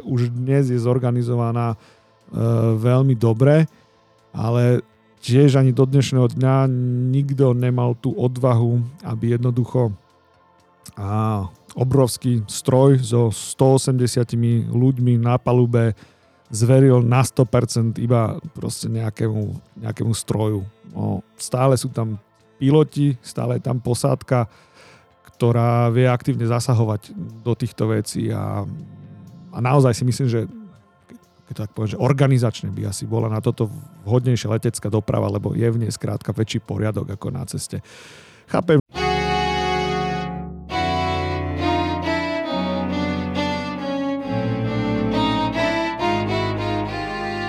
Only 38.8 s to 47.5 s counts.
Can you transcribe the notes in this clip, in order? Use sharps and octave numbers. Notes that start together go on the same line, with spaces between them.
D2 C#3 F3 F#4 G#4
F2 D3 F3 E4 F#4
D#4 F4
D4 E4
F2 C#3 F#3 B3 C#4 D#4
D4
D4
C#4
A#1 A2 F#3 A3 C4 C#4
D4
C#4 D#4
D4 E4
G#1 G#2 D#3 G#3 D#4 F4
E4 F#4
D#4 F4
F4 G4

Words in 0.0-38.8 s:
je už dnes je zorganizovaná e, veľmi dobre, ale tiež ani do dnešného dňa nikto nemal tú odvahu, aby jednoducho a, obrovský stroj so 180 ľuďmi na palube zveril na 100% iba proste nejakému, nejakému stroju. No, stále sú tam piloti, stále je tam posádka, ktorá vie aktívne zasahovať do týchto vecí a, a naozaj si myslím, že keď tak poviem, že organizačne by asi bola na toto vhodnejšia letecká doprava, lebo je v nej skrátka väčší poriadok ako na ceste. Chápem,